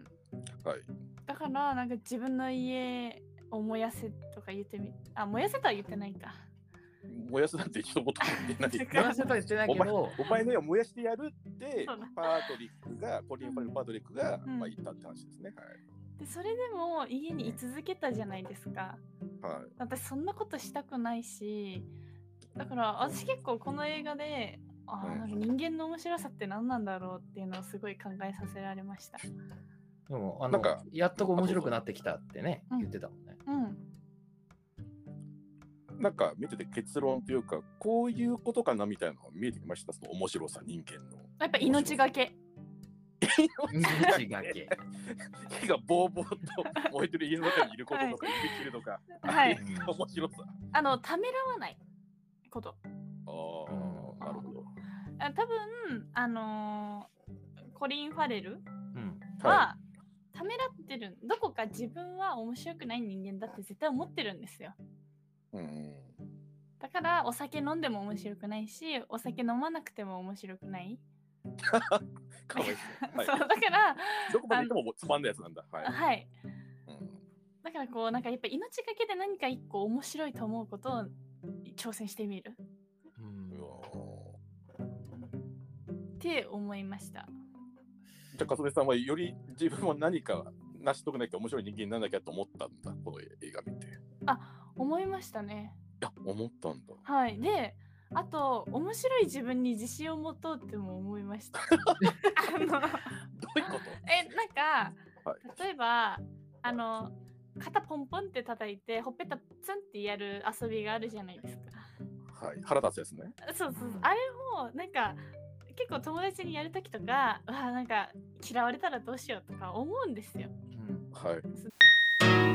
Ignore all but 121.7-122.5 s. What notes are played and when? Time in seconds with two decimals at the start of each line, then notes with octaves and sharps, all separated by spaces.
121.81 A#6
122.20 A2 D#3 F#3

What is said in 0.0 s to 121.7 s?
はい。だからなんか自分の家を燃やせとか言ってみあ燃やせとは言ってないか。燃やすなんて一言も言ってない。燃やせとは言ってないけど、お前の絵を燃やしてやるってパートリックがコリン・ファレル・パートリックが、うんまあ、言ったって話ですね。はい。でそれでも家に居続けたじゃないですか。はい。私そんなことしたくないしだから私結構この映画であーうんなんか人間の面白さって何なんだろうっていうのをすごい考えさせられました。でもあのなんかやっとこう面白くなってきたってね、うん言ってたもんね。うん。なんか見てて結論というか、こういうことかなみたいなのが見えてきました、その面白さ、人間の。やっぱ命がけ。命がけ。火がボーボーと燃えてる家の中にいることとか、指切るとか、はい面白さ。あのためらわないこと。あうんあ、なるほど。あ多分あのーコリン・ファレルうん。は、はためらってるどこか自分は面白くない人間だって絶対思ってるんですよ。い。うん。だからお酒飲んでも面白くないしお酒飲まなくても面白くない。かわいそう。はいそうだからどこまで行ってもつまんないやつなんだ。はい。はいうんだからこうなんかやっぱ命がけで何か一個面白いと思うことを挑戦してみるって思いました。じゃあ、かすめさんはより自分は何か成し遂げなきゃ面白い人間にならなきゃと思ったんだ、この映画見て。い思いましたね。や、思ったんだ。はい。で、あと、面白い自分に自信を持とうっても思いました。あのどういうこと？え、なんか、は例えば、あの、肩ポンポンって叩いて、ほっぺたツンってやる遊びがあるじゃないですか。はい。腹立つやつね。そうそう。あれも、なんか、結構友達にやるときとか、うわ、なんか、嫌われたらどうしようとか思うんですよ。うんはい。